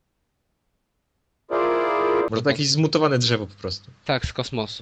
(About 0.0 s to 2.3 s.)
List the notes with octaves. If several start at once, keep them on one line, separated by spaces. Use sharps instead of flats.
E4 F4 G#4 A#4 C5 D5